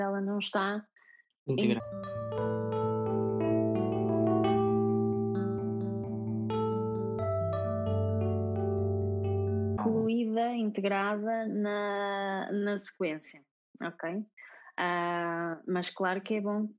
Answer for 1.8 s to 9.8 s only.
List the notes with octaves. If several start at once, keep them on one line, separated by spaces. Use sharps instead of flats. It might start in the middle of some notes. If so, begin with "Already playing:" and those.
Already playing: A2 D5
G3
D5
A2
A4
A2 B4
G3
A4
A2
A2 G4
A2
E4
A2
G3 F#4
G4
A2
E4
A2
F#4
A2 G4
A2
A2
A2
G3
A2
G3
A2
A2
A2 A4
G3
G3
G2 E5
E3
D5
A3
G2 A4
A3
F#4
G2
A3 G4
G2
G2
G2 G4
A3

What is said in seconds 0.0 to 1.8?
ela não está integrada.